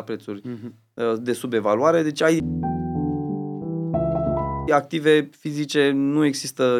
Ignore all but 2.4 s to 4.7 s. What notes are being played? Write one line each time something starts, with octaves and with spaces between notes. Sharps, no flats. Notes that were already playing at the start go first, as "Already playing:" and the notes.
Already playing: E2 D3
F#3 G5
D3
G3
E3
C#2 E5
E5
C#2
B5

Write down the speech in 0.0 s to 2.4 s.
prețuri Mhm. uh, de subevaluare, deci ai